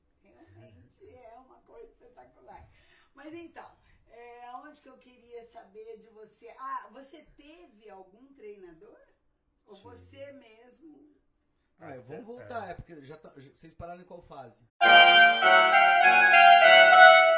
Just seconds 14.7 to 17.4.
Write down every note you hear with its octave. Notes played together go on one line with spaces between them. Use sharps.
A#2 F3 G#3 F5 G5
A2 F#3 E5 F#5
F5 G5
A#2 F#3 F#5 G#5
F5 G5
A2 F#3 E5 F#5
E5 F#5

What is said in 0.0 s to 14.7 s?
Realmente é uma coisa espetacular. Mas então, é, aonde que eu queria saber de você? Ah, você teve algum treinador? Ou Tive. você mesmo? Ah, vamos voltar, é, porque já tá, já- vocês pararam em qual fase?